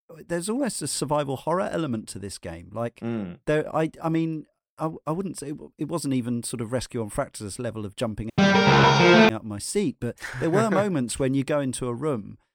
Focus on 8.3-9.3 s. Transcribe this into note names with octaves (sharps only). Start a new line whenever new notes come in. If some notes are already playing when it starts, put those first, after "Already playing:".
G3
A#4
C#2
A#4
F3
A3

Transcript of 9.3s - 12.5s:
out of my seat, but there were moments when you go into a room